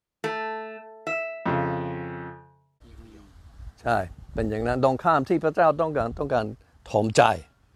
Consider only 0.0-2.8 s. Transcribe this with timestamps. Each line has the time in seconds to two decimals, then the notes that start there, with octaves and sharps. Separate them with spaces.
0.24 A3
1.07 E5
1.46 F2 C#3